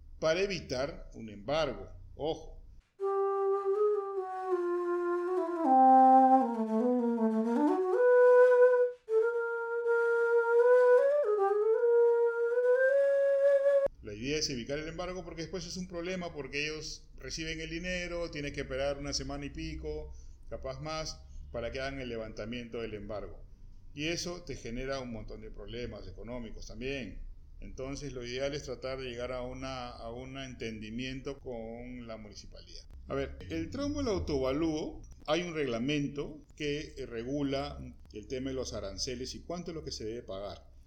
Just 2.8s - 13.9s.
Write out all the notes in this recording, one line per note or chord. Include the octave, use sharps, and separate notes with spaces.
G4
G#4
G4
G4
F#4
F4
F#4
E4
F4
E4
C4
A#3
A3
A3
B3
A#3
A3
A3
A#3
D4
F#4
F#4
B4
A4
A#4
A#4
A#4
B4
C#5
D5
G#4
G4
G#4
A4
B4
A#4
B4
B4
C5
C#5